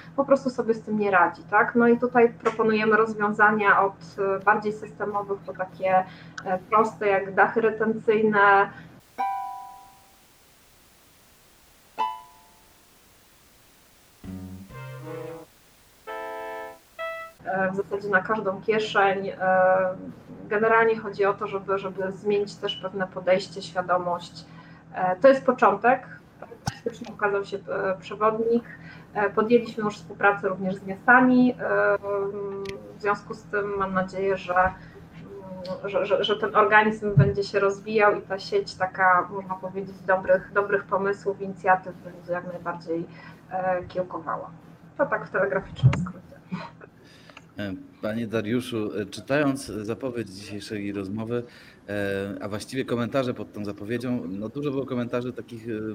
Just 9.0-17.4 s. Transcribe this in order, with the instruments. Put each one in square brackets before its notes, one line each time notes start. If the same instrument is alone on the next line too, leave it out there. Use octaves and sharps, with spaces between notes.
[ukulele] F#5 G5 B5
F5 A5 B5
[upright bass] F#2 G3
[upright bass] C3 [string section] A#4 C5 D5
[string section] D#3 E3 G#3
[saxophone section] C4 E4 A4
E5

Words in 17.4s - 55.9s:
w zasadzie na każdą kieszeń. Generalnie chodzi o to, żeby, żeby zmienić też pewne podejście, świadomość. To jest początek. Faktycznie ukazał się przewodnik. Podjęliśmy już współpracę również z miastami. W związku z tym mam nadzieję, że, że, że, że ten organizm będzie się rozwijał i ta sieć taka, można powiedzieć, dobrych, dobrych pomysłów, inicjatyw będzie jak najbardziej kiełkowała. To tak w telegraficznym skrócie. Panie Dariuszu, czytając zapowiedź dzisiejszej rozmowy, a właściwie komentarze pod tą zapowiedzią, no dużo było komentarzy takich